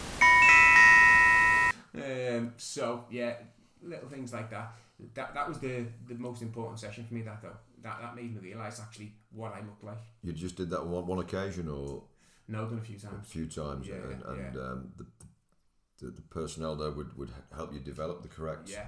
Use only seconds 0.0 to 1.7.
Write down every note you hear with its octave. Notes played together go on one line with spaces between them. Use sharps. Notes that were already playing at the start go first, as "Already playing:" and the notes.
B5 A#6 C#7
E7
E6 B6 D#7
B5 A#6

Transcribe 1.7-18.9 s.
Um, so yeah, little things like that. That that was the the most important session for me. That though, that that made me realise actually what I look like. you just did that on one, one occasion or No, done a few times. a few times Yeah, and, and yeah. um, the, the, the personnel there would, would help you develop the correct Yeah.